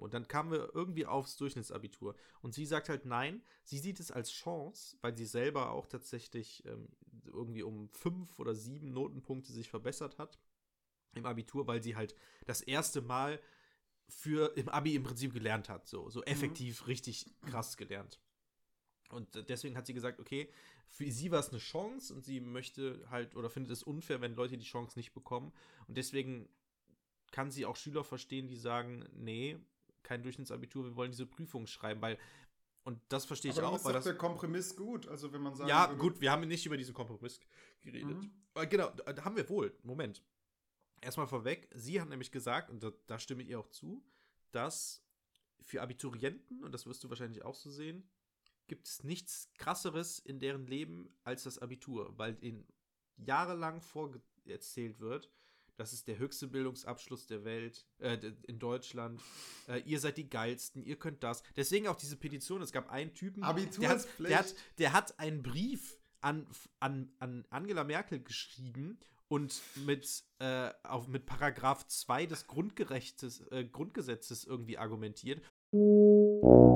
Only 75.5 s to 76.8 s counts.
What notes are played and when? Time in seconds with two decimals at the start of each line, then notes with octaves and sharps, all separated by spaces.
75.74 G#3
76.43 B1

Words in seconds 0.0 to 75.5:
Und dann kamen wir irgendwie aufs Durchschnittsabitur. Und sie sagt halt nein, sie sieht es als Chance, weil sie selber auch tatsächlich ähm, irgendwie um fünf oder sieben Notenpunkte sich verbessert hat im Abitur, weil sie halt das erste Mal für im Abi im Prinzip gelernt hat. So, so effektiv richtig krass gelernt. Und deswegen hat sie gesagt, okay, für sie war es eine Chance und sie möchte halt oder findet es unfair, wenn Leute die Chance nicht bekommen. Und deswegen kann sie auch Schüler verstehen, die sagen, nee, kein Durchschnittsabitur, wir wollen diese Prüfung schreiben, weil, und das verstehe ich auch, ist weil das. der Kompromiss gut. Also wenn man sagt, Ja, gut, wir haben nicht über diesen Kompromiss geredet. Mhm. Genau, da haben wir wohl. Moment. Erstmal vorweg, sie hat nämlich gesagt, und da, da stimme ich ihr auch zu, dass für Abiturienten, und das wirst du wahrscheinlich auch so sehen, gibt es nichts krasseres in deren Leben als das Abitur, weil ihnen jahrelang vorerzählt wird, das ist der höchste Bildungsabschluss der Welt, äh, in Deutschland. Äh, ihr seid die geilsten, ihr könnt das. Deswegen auch diese Petition. Es gab einen Typen, der, hat, der, hat, der hat einen Brief an, an, an Angela Merkel geschrieben und mit, äh, auf, mit Paragraph 2 des Grundgerechtes, äh, Grundgesetzes irgendwie argumentiert.